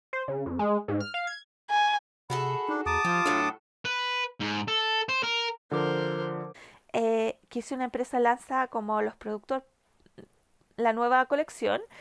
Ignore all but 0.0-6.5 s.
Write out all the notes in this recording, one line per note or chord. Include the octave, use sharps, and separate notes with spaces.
C5
C#3
F2
G#3
G#2
F6
F5
G#6
G#5
C3 F#4 G#4 A4 B5
D4 D#4
E2 A5 A#5 D6 D#6
F3 F4 G4
A2 F#3 D4 A4
B4
G#2
A4
C5
A#4
D3 F3 A#4 C5 D6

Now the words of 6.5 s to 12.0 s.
eh, que si una empresa lanza como los productos la nueva colección,